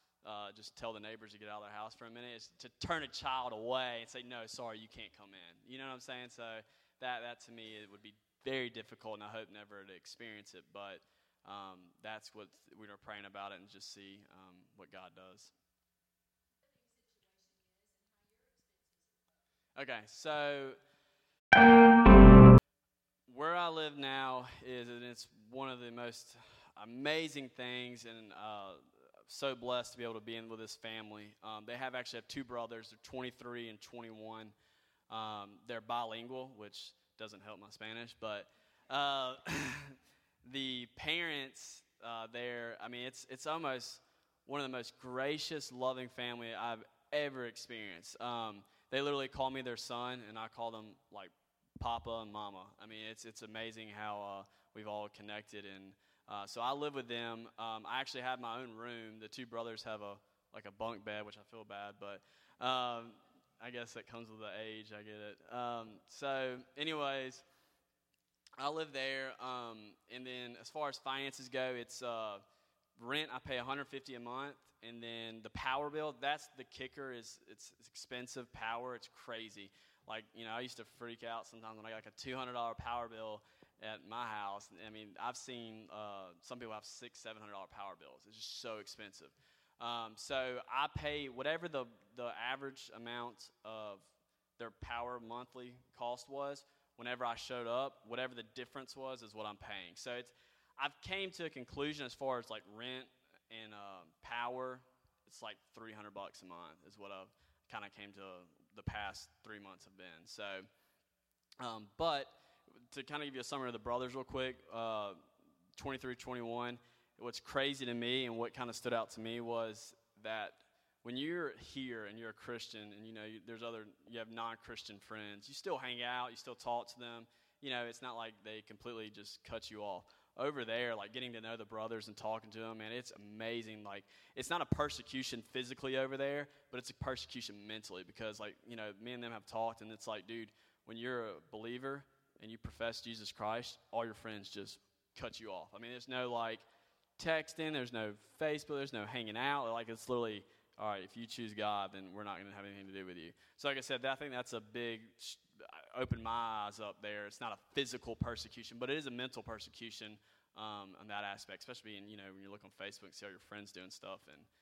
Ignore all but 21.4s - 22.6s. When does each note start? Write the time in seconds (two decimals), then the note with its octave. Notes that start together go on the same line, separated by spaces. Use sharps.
21.53 A#3 G5
22.06 F#1 G3 A3 C4
22.25 B2